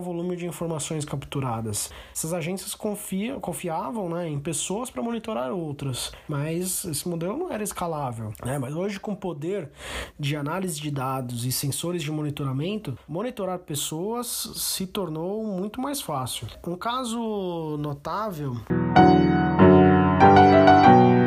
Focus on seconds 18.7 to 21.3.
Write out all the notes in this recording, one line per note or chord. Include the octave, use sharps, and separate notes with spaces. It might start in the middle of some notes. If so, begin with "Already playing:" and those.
Already playing: E2 B2 F#3
E2 D3 F#3 F#5
F#2 D3 F#3
G2 D3 G3 G5
F#5
E5
F#5
B2 F#3 G5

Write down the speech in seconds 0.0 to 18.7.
volume de informações capturadas. Essas agências confia, confiavam né, em pessoas para monitorar outras, mas esse modelo não era escalável. Né? Mas hoje, com poder de análise de dados e sensores de monitoramento, monitorar pessoas se tornou muito mais fácil. Um caso notável